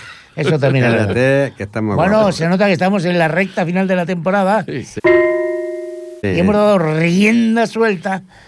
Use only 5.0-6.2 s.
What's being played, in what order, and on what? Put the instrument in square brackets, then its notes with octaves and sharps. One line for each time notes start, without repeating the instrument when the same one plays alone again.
[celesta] F4 F#4 D#5 A#6 C7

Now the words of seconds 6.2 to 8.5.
y hemos dado rienda suelta